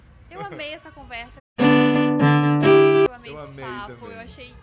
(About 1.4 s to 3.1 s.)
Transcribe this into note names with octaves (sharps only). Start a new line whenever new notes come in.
D3 B3 D4
D3
E4 G4